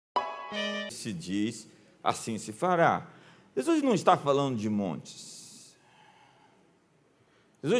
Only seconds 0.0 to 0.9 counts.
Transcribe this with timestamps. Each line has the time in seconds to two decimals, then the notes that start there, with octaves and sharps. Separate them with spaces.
0.16 E5 G#5 B5 C#6
0.52 G#3 D5 D#5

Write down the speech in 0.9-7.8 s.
se diz, assim se fará. Jesus não está falando de montes. Jesus